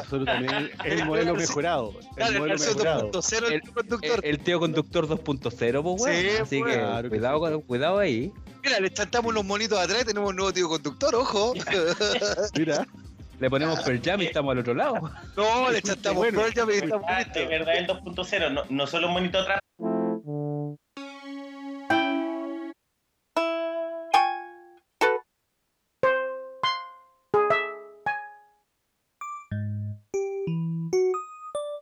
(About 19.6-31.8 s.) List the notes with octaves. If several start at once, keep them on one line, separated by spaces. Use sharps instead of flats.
F3 A3 C4 E4
D3
C#4
E4 G5
E4
F4 G5 G#5 C#6
F#4 A4 B4
C5
C6
G#4
E5
G#5
D6
G#2
G4
E3
F#4
D#6
D5